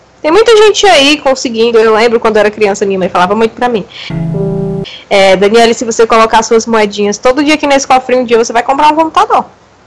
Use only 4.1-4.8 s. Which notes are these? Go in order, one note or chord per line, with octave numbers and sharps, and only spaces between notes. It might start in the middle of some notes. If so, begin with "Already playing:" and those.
Already playing: C#3 E3 G#3
G3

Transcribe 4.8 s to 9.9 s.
É, Daniela, se você colocar suas moedinhas todo dia aqui nesse cofrinho, um dia você vai comprar um computador.